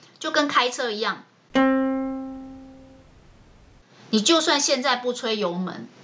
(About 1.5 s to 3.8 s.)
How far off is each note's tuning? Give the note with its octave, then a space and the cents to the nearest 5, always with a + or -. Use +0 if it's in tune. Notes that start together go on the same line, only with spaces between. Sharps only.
C4 +25